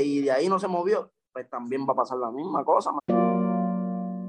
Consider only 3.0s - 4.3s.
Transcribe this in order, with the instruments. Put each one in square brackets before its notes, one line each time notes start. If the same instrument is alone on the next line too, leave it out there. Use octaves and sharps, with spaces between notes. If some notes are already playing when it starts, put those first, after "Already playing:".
[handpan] F#3 A#3 F4 D5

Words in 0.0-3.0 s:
Y de ahí no se movió, pues también va a pasar la misma cosa, ¿me